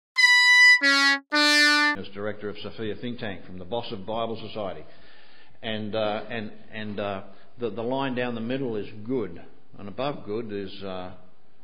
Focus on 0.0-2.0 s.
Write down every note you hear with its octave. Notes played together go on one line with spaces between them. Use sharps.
B5
C#4
D4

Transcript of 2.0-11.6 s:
as director of Sophia Think Tank from the boss of Bible Society. And, uh, and, and uh, the, the line down the middle is good, and above good is uh,